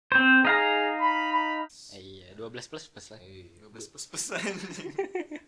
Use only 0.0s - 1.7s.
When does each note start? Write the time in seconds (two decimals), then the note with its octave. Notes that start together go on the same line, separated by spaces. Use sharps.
0.12 C4 C5
0.45 D#4 G#4 F5 A#5
1.01 B5
1.33 B5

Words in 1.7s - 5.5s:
Eh, iya, 12 plus plus lah. Iya. 12 plus plus anjing.